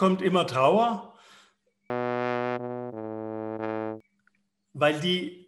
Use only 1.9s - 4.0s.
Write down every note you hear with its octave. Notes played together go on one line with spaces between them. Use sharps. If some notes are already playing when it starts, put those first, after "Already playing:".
Already playing: B2
B2
A2
A2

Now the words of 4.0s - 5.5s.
weil die,